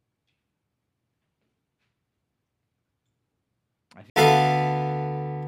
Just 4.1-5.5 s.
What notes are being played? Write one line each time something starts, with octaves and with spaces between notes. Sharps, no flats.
D2 B3 A4 B4 F5 B5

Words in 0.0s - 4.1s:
If